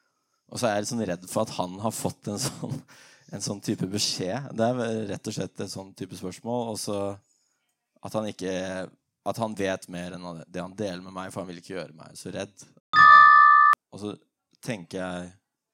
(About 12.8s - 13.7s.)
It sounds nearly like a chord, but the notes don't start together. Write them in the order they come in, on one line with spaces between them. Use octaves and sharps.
D#6 A6 D6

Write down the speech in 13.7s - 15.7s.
Og så tenker jeg